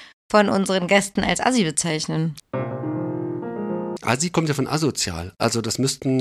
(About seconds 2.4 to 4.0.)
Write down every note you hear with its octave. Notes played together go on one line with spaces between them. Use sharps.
C3
A#2
C3
D#3
F3
A#3
G#3
F3